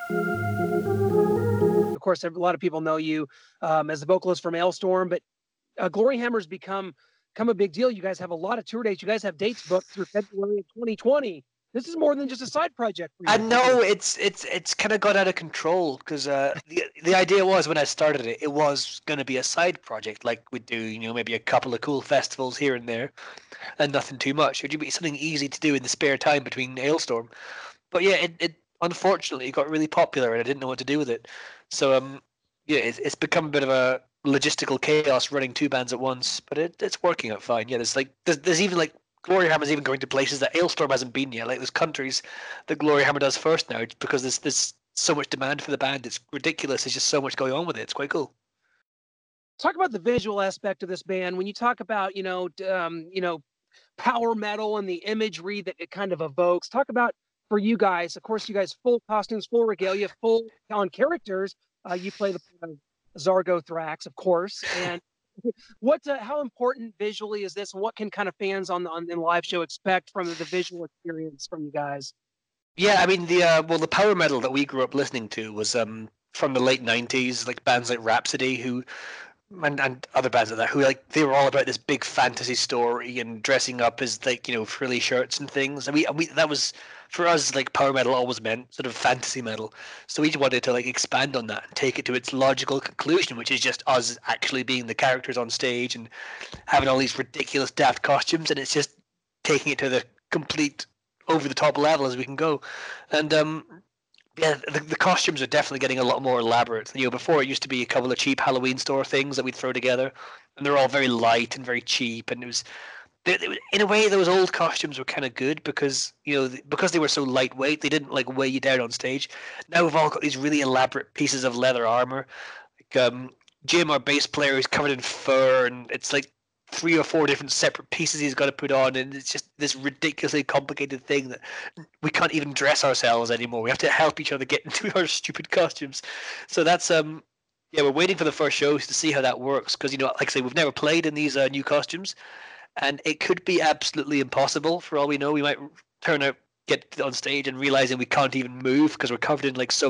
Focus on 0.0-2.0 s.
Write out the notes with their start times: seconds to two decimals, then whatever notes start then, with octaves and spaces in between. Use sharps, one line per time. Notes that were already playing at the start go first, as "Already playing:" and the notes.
Already playing: F5
0.10 F3 G#3
0.34 G#2
0.59 F3 G#3
0.85 G#2 G4
1.10 F3 G#3 G#4
1.36 G#2 A#4
1.61 F3 G#3 G#4